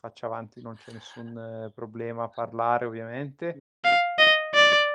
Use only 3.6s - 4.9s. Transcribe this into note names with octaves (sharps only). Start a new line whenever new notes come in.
F5
D#5
D5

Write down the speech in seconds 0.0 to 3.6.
faccia avanti, non c'è nessun eh, problema a parlare ovviamente.